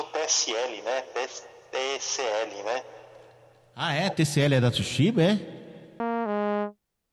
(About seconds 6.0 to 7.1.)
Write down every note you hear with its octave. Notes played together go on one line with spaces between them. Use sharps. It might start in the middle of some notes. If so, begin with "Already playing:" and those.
Already playing: A#3
G#3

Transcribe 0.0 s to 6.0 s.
TSL, né? TSL, né? Ah, é? TCL é da Toshiba, é?